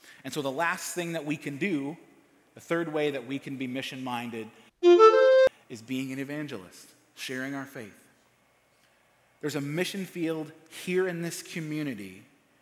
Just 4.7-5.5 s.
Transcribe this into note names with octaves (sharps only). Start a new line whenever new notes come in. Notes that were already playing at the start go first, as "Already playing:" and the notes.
F4
A4
C5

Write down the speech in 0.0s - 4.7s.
And so the last thing that we can do the third way that we can be mission minded